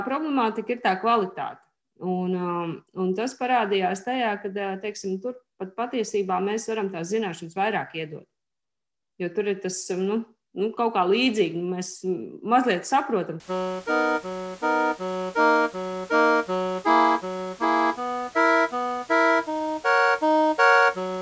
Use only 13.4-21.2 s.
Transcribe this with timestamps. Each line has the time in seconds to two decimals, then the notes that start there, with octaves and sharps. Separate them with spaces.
13.49 F#3
13.87 B3 D#4 A#4
14.24 F#3
14.62 B3 D#4 A#4
14.99 F#3
15.35 A#3 D#4 A#4
15.74 F#3
16.10 A#3 D#4 A#4
16.48 F#3
16.85 A#3 E4 G#4
17.22 F#3
17.60 A#3 E4 G#4
17.97 B3
18.35 E4 A#4 E5
18.72 B3
19.10 E4 A#4 E5
19.47 D#4
19.84 A#4 C#5 F#5
20.22 D#4
20.58 A#4 C#5 F#5
20.96 F#3